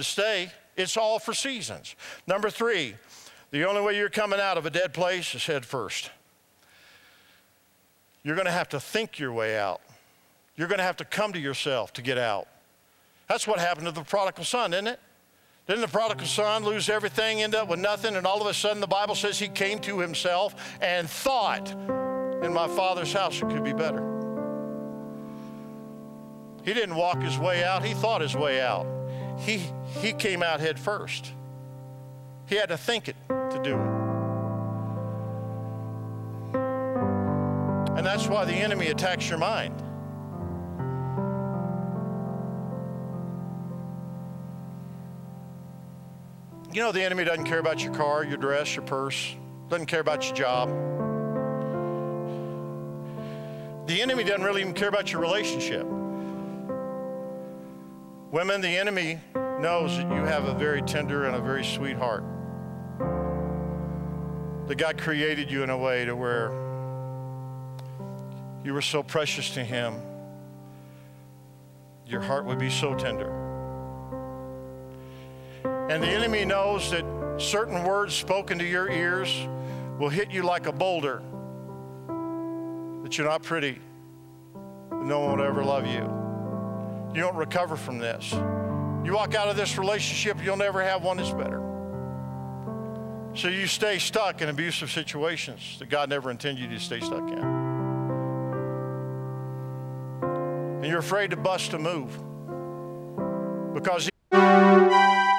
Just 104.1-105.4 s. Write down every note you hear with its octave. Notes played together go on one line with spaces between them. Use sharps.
G3 F#4
G5 B5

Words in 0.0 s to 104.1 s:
to stay, it's all for seasons. Number three, the only way you're coming out of a dead place is head first. You're going to have to think your way out. You're going to have to come to yourself to get out. That's what happened to the prodigal son, isn't it? Didn't the prodigal son lose everything, end up with nothing, and all of a sudden the Bible says he came to himself and thought, in my father's house it could be better. He didn't walk his way out, he thought his way out. He, he came out head first. He had to think it do it. And that's why the enemy attacks your mind. You know, the enemy doesn't care about your car, your dress, your purse, doesn't care about your job. The enemy doesn't really even care about your relationship. Women, the enemy knows that you have a very tender and a very sweet heart. That God created you in a way to where you were so precious to Him, your heart would be so tender. And the enemy knows that certain words spoken to your ears will hit you like a boulder, that you're not pretty, that no one will ever love you. You don't recover from this. You walk out of this relationship, you'll never have one that's better. So you stay stuck in abusive situations that God never intended you to stay stuck in. And you're afraid to bust a move. Because